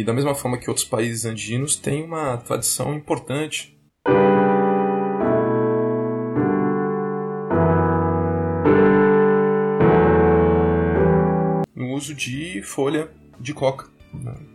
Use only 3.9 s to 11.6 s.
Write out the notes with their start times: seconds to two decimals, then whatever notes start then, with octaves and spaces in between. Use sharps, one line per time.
4.06 C#3 G3 D4 G4 B4
5.20 B2 A3 E4
6.36 D3 G3 D4 F#4
7.50 F#2 E3 B3 E4 B4
8.64 D3 G3 D4 A4
9.79 E2 D3 F#3 A3
10.95 E3 G3 C#4 E4 G4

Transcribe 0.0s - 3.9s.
da mesma forma que outros países andinos tem uma tradição importante